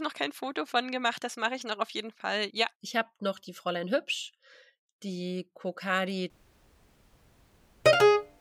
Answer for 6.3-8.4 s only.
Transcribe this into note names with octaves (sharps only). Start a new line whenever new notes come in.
D#5
F5
G#4